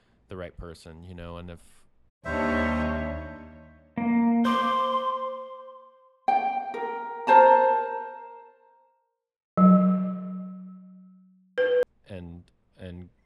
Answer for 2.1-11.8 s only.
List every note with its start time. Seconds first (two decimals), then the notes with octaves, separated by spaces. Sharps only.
2.25 D#2 G3 D4 C5 C#5 D#5 E5
3.98 A#3
4.45 C5 C6 D6
6.28 G5
6.74 A#4
7.27 A#4 C5 A5 A#5
9.57 F#3
11.58 B4